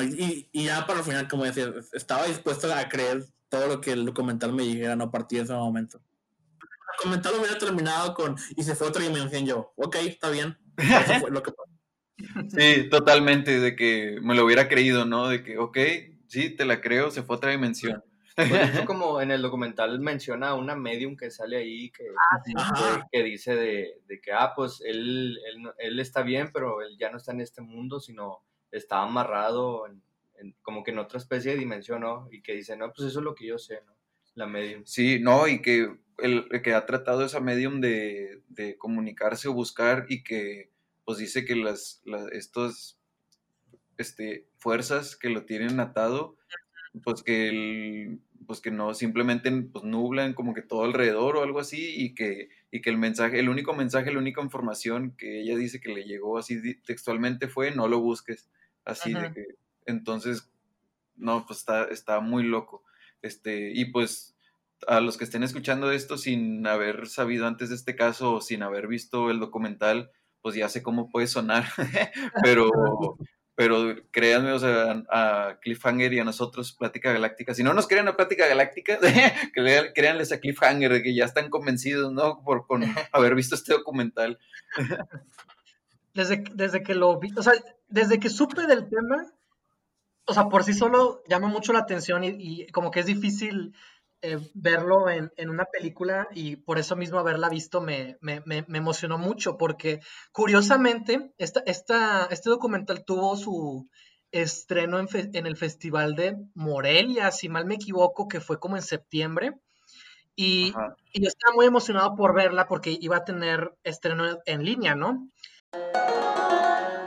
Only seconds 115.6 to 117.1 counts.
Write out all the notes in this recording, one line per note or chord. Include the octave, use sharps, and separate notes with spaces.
F3
G#3 F#5
A#4
C#4
G#4
C#4 F#4
F4
G#3
F#4
F#3